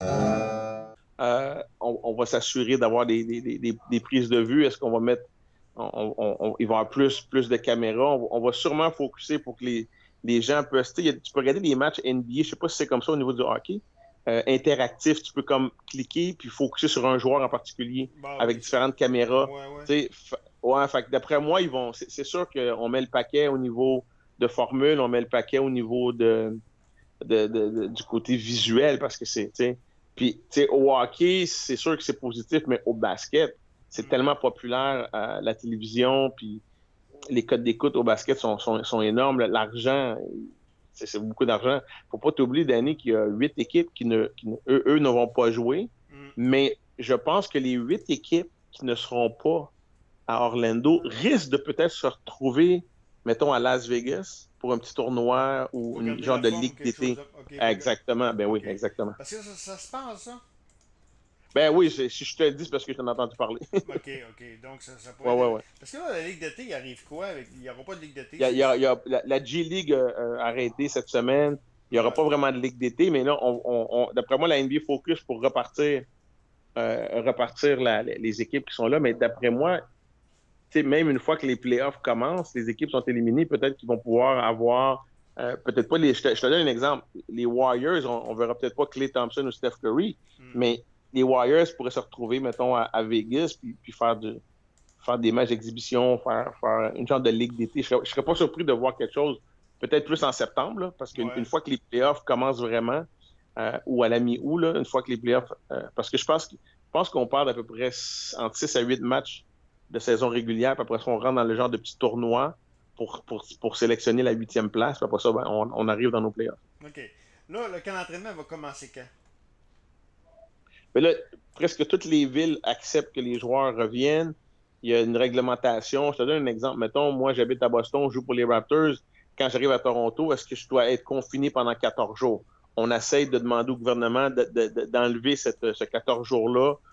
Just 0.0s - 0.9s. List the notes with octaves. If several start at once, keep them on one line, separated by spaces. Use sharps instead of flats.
F#2
C#3
G#2
C3
A2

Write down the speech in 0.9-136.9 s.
Euh, on, va s'assurer d'avoir des, des, prises de vue. Est-ce qu'on va mettre. On, il va y avoir plus, plus de caméras. On, va sûrement focuser pour que les, les gens puissent. Tu peux regarder les matchs NBA, je sais pas si c'est comme ça au niveau du hockey. Euh, interactif. Tu peux comme cliquer puis focuser sur un joueur en particulier bah avec différentes caméras. Ouais, ouais. ouais fait d'après moi, ils vont. C'est sûr qu'on met le paquet au niveau de formule, on met le paquet au niveau de, de, du côté visuel parce que c'est, puis, tu sais, au hockey, c'est sûr que c'est positif, mais au basket, c'est tellement populaire à la télévision, puis les codes d'écoute au basket sont, sont, sont énormes. L'argent, c'est beaucoup d'argent. Faut pas t'oublier, Danny, qu'il y a huit équipes qui ne, qui eux, eux, ne vont pas jouer, mm. mais je pense que les huit équipes qui ne seront pas à Orlando risquent de peut-être se retrouver, mettons, à Las Vegas pour un petit tournoi ou une genre de ligue d'été. exactement, ben oui, exactement. Parce que ça, se passe, ça? Ben oui, si je te le dis, c'est parce que je t'en ai entendu parler. ok, ok. Donc, ça, ça pourrait. Ouais, ouais, ouais. Parce que là, la Ligue d'été, il arrive quoi avec... Il n'y aura pas de Ligue d'été Il y a, y a, la, G-League euh, arrêtée cette semaine. Il n'y aura pas vraiment de Ligue d'été, mais là, on, on, d'après moi, la NBA focus pour repartir, euh, repartir la, les équipes qui sont là. Mais d'après moi, même une fois que les playoffs commencent, les équipes sont éliminées, peut-être qu'ils vont pouvoir avoir, euh, peut-être pas les. Je te, donne un exemple. Les Warriors, on, on verra peut-être pas Clay Thompson ou Steph Curry, hmm. mais les Warriors pourraient se retrouver, mettons, à, Vegas, puis, puis, faire de faire des matchs d'exhibition, faire, faire une sorte de ligue d'été. Je serais, serais pas surpris de voir quelque chose, peut-être plus en septembre, parce qu'une une fois que les playoffs commencent vraiment, euh, ou à la mi-août, une fois que les playoffs, euh, parce que je pense, je pense qu'on parle d'à peu près entre 6 à 8 matchs de saison régulière, puis après ça, on rentre dans le genre de petit tournoi pour, pour, pour sélectionner la huitième place, puis après ça, ben, on, on, arrive dans nos playoffs. OK. Là, le camp d'entraînement va commencer quand? Mais là, presque toutes les villes acceptent que les joueurs reviennent. Il y a une réglementation. Je te donne un exemple. Mettons, moi, j'habite à Boston, je joue pour les Raptors. Quand j'arrive à Toronto, est-ce que je dois être confiné pendant 14 jours? On essaye de demander au gouvernement d'enlever de, ce 14 jours-là